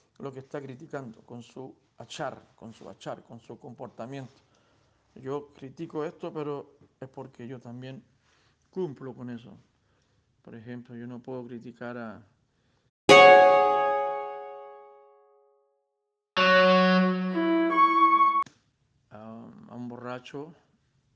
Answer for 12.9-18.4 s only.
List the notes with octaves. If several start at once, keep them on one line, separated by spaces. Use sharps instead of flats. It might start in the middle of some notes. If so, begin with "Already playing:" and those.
G#4 C#5 F#5
F#3
E4
C#6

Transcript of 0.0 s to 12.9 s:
lo que está criticando con su achar, con su achar, con su comportamiento. Yo critico esto, pero es porque yo también cumplo con eso. Por ejemplo, yo no puedo criticar a,